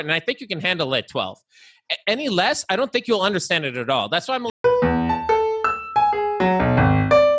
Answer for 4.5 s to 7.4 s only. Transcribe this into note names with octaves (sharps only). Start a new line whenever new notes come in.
B4
E2
A5
A4
E6
G#5
G#4
F#3
B1
G#1
D5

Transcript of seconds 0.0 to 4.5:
And I think you can handle it at 12. Any less, I don't think you'll understand it at all. That's why I'm a yeah.